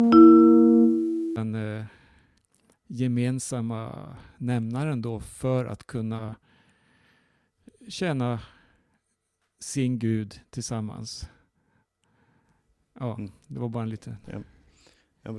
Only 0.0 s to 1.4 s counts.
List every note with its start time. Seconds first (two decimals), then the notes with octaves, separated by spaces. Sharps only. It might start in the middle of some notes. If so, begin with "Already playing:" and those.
Already playing: A#3
0.12 E4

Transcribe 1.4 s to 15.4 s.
den eh, gemensamma nämnaren då för att kunna tjäna sin Gud tillsammans. Ja, Mm. det var bara en liten... Ja,